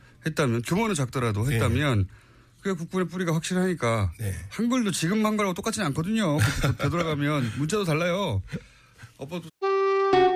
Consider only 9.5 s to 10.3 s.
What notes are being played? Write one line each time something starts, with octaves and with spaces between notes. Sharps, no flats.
G4
F#4